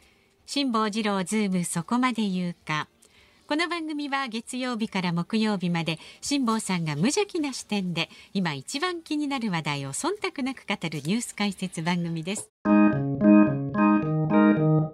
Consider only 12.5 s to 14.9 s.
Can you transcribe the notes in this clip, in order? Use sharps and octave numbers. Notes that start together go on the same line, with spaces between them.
G#3 D#4
C#3
G#3 D#4
C#3
G#3 D#4
D#3
G#3 D#4 A#4
D#3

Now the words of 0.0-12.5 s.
辛坊治郎ズームそこまで言うか。この番組は月曜日から木曜日まで辛坊さんが無邪気な視点で今一番気になる話題を忖度なく語るニュース解説番組です。